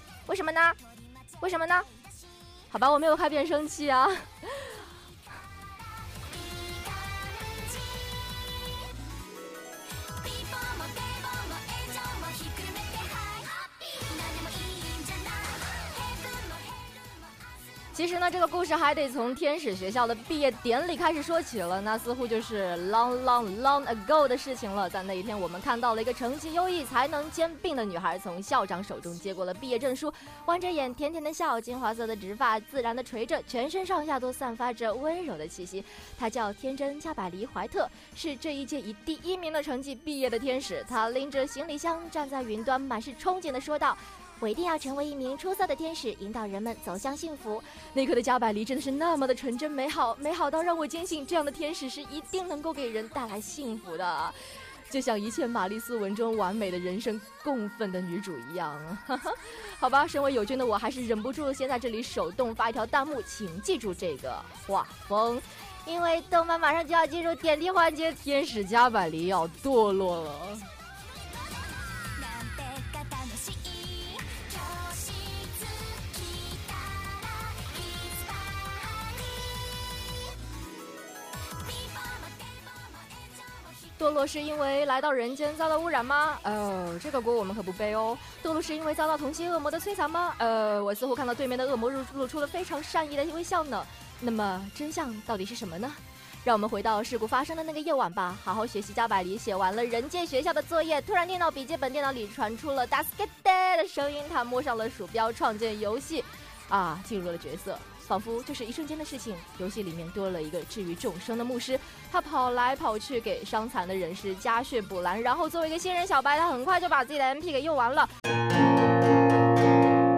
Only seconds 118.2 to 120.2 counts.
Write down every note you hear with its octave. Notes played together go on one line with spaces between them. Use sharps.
A#2 G#5
F3 A#3 C#4
A#2
F3 A#3 C#4
A#2
F3 A#3 C#4
A#2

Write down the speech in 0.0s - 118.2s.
为什么呢？为什么呢？好吧，我没有开变声器啊。其实呢，这个故事还得从天使学校的毕业典礼开始说起了。那似乎就是 long long long ago 的事情了。在那一天，我们看到了一个成绩优异、才能兼并的女孩从校长手中接过了毕业证书，弯着眼，甜甜的笑，金黄色的直发自然的垂着，全身上下都散发着温柔的气息。她叫天真加百利怀特，是这一届以第一名的成绩毕业的天使。她拎着行李箱站在云端，满是憧憬的说道。我一定要成为一名出色的天使，引导人们走向幸福。那刻的加百利真的是那么的纯真美好，美好到让我坚信这样的天使是一定能够给人带来幸福的，就像一切玛丽苏文中完美的人生共愤的女主一样。好吧，身为友军的我还是忍不住先在这里手动发一条弹幕，请记住这个画风，因为动漫马上就要进入点滴环节，天使加百利要堕落了。堕落是因为来到人间遭到污染吗？呃，这个锅我们可不背哦。堕落是因为遭到同性恶魔的摧残吗？呃，我似乎看到对面的恶魔露露出了非常善意的微笑呢。那么真相到底是什么呢？让我们回到事故发生的那个夜晚吧，好好学习。加百里写完了人界学校的作业，突然电脑笔记本电脑里传出了 “daskete” 的声音，他摸上了鼠标，创建游戏，啊，进入了角色。仿佛就是一瞬间的事情，游戏里面多了一个治愈众生的牧师，他跑来跑去给伤残的人士加血补蓝，然后作为一个新人小白，他很快就把自己的 MP 给用完了。